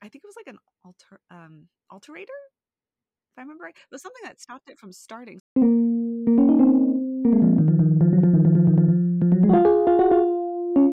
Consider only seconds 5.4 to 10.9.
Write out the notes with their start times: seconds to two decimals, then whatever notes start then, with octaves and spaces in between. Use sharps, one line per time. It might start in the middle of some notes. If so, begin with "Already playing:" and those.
5.56 C4
5.62 A#3
6.27 A#3
6.38 C#4
6.49 D#4
6.59 C4
7.25 A#3
7.33 G#3
7.42 F3
7.58 D#3
7.68 F3
7.79 D#3
8.01 F3
8.13 F#3
8.23 F3
8.33 D#3
8.45 F3
8.55 F3
8.67 D#3
8.78 F3
8.88 F3
9.22 F3
9.32 F#3
9.43 G#3
9.49 F#4
9.53 F4
9.65 G#4
9.87 F4
9.99 F#4
10.11 F4
10.76 C#4